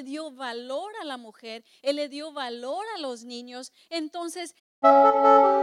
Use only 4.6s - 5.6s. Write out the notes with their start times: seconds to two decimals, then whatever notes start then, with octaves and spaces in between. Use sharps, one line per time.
4.83 C#4 E5
5.04 A4
5.14 C#4
5.24 A4
5.43 G4